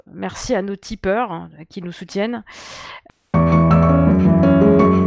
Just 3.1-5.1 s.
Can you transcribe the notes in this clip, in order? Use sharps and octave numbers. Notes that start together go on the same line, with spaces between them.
E2 C#6
E3 C#6
E2 E6
C#6
C#4
F#2
E3
C#4
G#3
F#2 C#6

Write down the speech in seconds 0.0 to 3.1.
Merci à nos tipeurs hein, qui nous soutiennent.